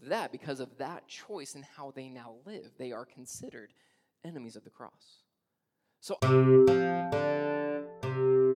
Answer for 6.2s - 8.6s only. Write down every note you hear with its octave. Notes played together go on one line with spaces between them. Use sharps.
C3
F3
D3
C3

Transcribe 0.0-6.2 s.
that, because of that choice and how they now live, they are considered enemies of the cross. So